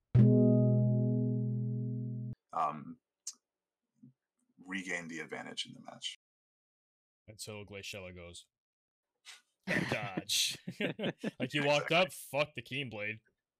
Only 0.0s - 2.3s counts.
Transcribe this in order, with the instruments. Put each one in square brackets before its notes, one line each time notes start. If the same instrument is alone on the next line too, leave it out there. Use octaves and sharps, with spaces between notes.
[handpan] B2 G#3